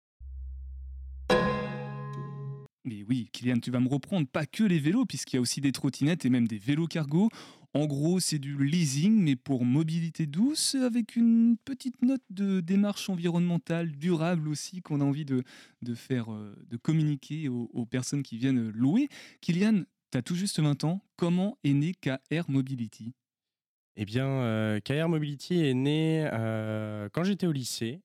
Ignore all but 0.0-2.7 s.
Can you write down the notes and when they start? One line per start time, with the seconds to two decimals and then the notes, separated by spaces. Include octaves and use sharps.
0.20 C2
1.30 C#3 G#3 B4 G5 G#5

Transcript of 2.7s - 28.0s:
Mais oui, Kylian, tu vas me reprendre, pas que les vélos, puisqu'il y a aussi des trottinettes et même des vélos cargo. En gros, c'est du leasing, mais pour mobilité douce, avec une petite note de démarche environnementale durable aussi qu'on a envie de, faire, euh, de communiquer aux, personnes qui viennent louer. Kylian, tu as tout juste 20 ans. Comment est né KR Mobility? Eh bien, euh, KR Mobility est né euh, quand j'étais au lycée.